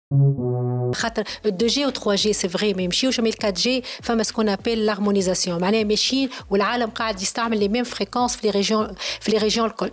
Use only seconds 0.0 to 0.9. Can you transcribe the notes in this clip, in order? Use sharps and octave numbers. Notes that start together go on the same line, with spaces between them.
C#3
B2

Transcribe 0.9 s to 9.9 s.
خاطر 2 G و 3 G c'est vrai ما يمشيوش mais 4 G فما ce qu'on appelle l'harmonisation معناها ماشيين والعالم قاعد يستعمل les mêmes fréquences في les régions في les régions الكل.